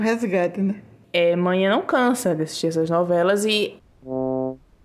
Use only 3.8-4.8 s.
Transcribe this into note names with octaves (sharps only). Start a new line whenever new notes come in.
C3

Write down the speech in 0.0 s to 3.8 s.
Resgate, né? é, Manhã não cansa de assistir essas novelas e